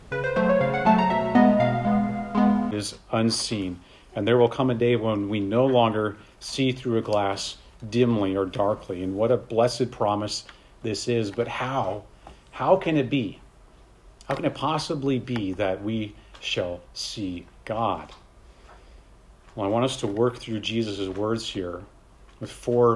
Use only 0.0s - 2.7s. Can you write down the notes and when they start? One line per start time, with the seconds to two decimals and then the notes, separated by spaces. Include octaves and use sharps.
0.12 C#3 B4
0.24 C5
0.36 F#3 A3 C5
0.49 C#5
0.61 C#3 F5
0.74 F#5
0.85 F#3 A3 A5
0.98 A#5
1.10 B2 E5
1.35 G#3 B3 D#5
1.59 B2 F5
1.85 G#3 B3
2.09 B2
2.35 G#3 B3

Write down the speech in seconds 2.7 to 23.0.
is unseen. And there will come a day when we no longer see through a glass dimly or darkly. And what a blessed promise this is. But how? How can it be? How can it possibly be that we shall see God? Well, I want us to work through Jesus' words here with four